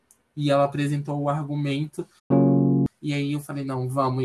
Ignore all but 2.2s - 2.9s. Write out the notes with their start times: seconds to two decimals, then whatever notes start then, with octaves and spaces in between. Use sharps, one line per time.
2.30 C#3 F#3 A#3 C#4 F4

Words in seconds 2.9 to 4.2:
E aí eu falei, não, vamos.